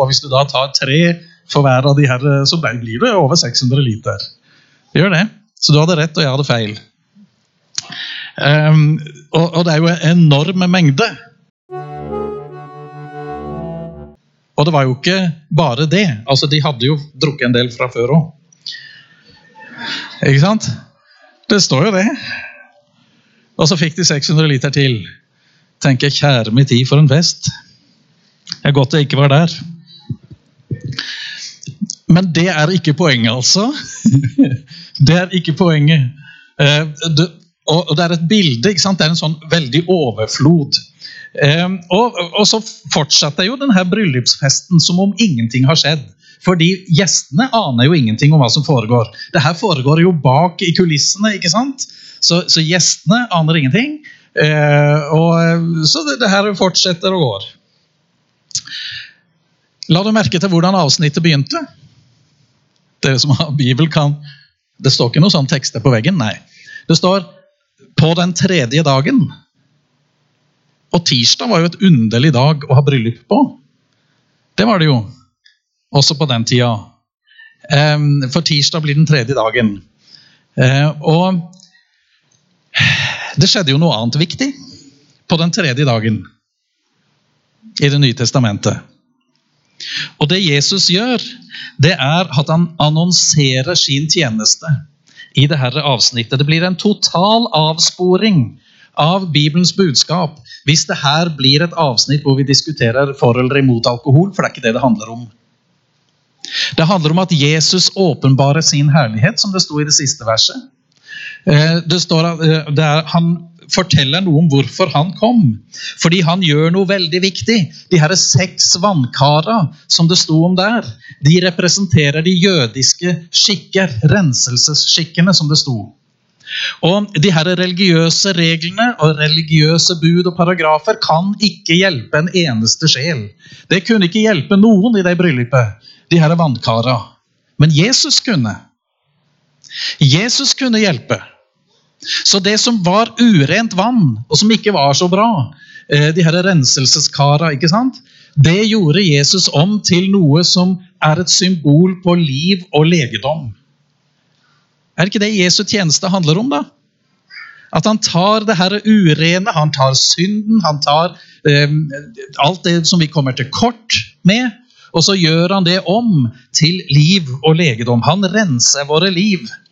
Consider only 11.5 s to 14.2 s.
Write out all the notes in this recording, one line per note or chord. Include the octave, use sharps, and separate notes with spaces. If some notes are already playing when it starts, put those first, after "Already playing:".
D3 F#4
D2
D3 G#4
D3
D3 F#4
D3
D3
D3
D2
E3
D2
D2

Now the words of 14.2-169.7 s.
Og det var jo ikke bare det. Altså, De hadde jo drukket en del fra før òg. Ikke sant? Det står jo det. Og så fikk de 600 liter til. Tenker jeg, kjære min tid, for en fest. Det er godt jeg ikke var der. Men det er ikke poenget, altså. det er ikke poenget. Det, og, det er et bilde. ikke sant? Det er en sånn veldig overflod. Um, og, og, så fortsetter jo denne bryllupsfesten som om ingenting har skjedd. Fordi gjestene aner jo ingenting om hva som foregår. Det her foregår jo bak i kulissene. ikke sant? Så, så gjestene aner ingenting. Uh, og, så det, det, her fortsetter og går. La du merke til hvordan avsnittet begynte? Dere som har Bibel, kan Det står ikke noen sånn tekster på veggen. Nei. Det står på den tredje dagen. Og tirsdag var jo et underlig dag å ha bryllup på. Det var det jo. Også på den tida. For tirsdag blir den tredje dagen. Eh, og det skjedde jo noe annet viktig på den tredje dagen i Det nye testamentet. Og det Jesus gjør, det er at han annonserer sin tjeneste i dette avsnittet. Det blir en total avsporing av Bibelens budskap hvis det her blir et avsnitt hvor vi diskuterer for eller imot alkohol, for det er ikke det det handler om. Det handler om at Jesus åpenbarer sin herlighet, som det sto i det siste verset. Eh, det står, at er, han forteller noe om hvorfor han kom. Fordi han gjør noe veldig viktig. De her seks vannkara som det sto om der, de representerer de jødiske skikker, renselsesskikkene, som det sto. Og de her religiøse reglene og religiøse bud og paragrafer kan ikke hjelpe en eneste sjel. Det kunne ikke hjelpe noen i det bryllupet, de her vannkara. Men Jesus kunne. Jesus kunne hjelpe. Så det som var urent vann, og som ikke var så bra, eh, de her renselseskara, ikke sant? det gjorde Jesus om til noe som er et symbol på liv og legedom. Er det ikke det Jesu tjeneste handler om, da? At han tar det her urene, han tar synden, han tar eh, alt det som vi kommer til kort med, og så gjør han det om til liv og legedom. Han renser våre liv.